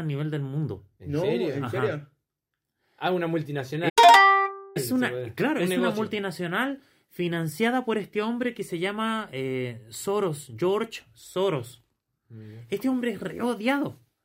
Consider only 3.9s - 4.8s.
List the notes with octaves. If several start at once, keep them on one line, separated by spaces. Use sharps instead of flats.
A#4
F4
A#4
G4